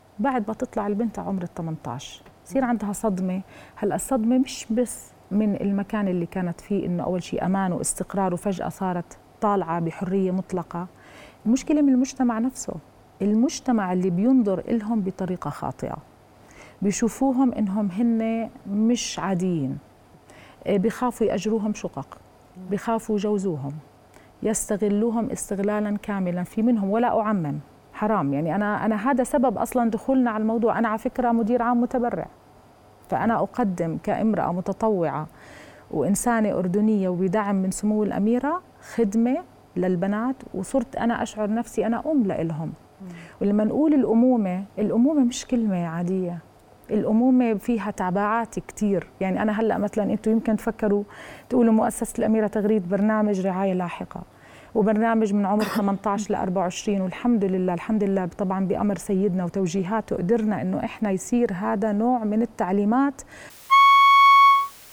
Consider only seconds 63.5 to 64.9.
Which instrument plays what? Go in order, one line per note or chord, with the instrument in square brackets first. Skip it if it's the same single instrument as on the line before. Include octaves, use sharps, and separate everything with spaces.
[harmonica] C#6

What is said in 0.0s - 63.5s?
بعد ما تطلع البنت عمر ال 18 يصير عندها صدمة. هلأ الصدمة مش بس من المكان اللي كانت فيه إنه أول شيء أمان واستقرار وفجأة صارت طالعة بحرية مطلقة. المشكلة من المجتمع نفسه. المجتمع اللي بينظر إلهم بطريقة خاطئة. بيشوفوهم إنهم هن مش عاديين. إيه، بيخافوا يأجروهم شقق. بيخافوا يجوزوهم. يستغلوهم استغلالا كاملا في منهم ولا أعمم. حرام. يعني أنا أنا هذا سبب أصلا دخولنا على الموضوع. أنا على فكرة مدير عام متبرع. فأنا أقدم كامرأة متطوعة وإنسانة أردنية وبدعم من سمو الأميرة خدمة للبنات. وصرت أنا أشعر نفسي أنا أم لإلهم. ولما نقول الأمومة الأمومة مش كلمة عادية. الأمومة فيها تبعات كتير. يعني أنا هلأ مثلا أنتم يمكن تفكروا تقولوا مؤسسة الأميرة تغريد برنامج رعاية لاحقة. وبرنامج من عمر 18 ل 24 والحمد لله الحمد لله طبعا بأمر سيدنا وتوجيهاته قدرنا إنه إحنا يصير هذا نوع من التعليمات